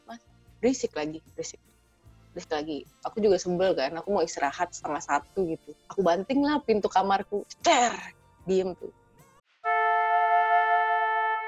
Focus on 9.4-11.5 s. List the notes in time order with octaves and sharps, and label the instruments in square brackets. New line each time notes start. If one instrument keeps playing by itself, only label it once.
[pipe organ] A4 [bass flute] F5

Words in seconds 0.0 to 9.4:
mas. Berisik lagi berisik. Berisik lagi. Aku juga sebel kan aku mau istirahat setengah satu gitu. Aku banting lah pintu kamarku. Cer diem tuh.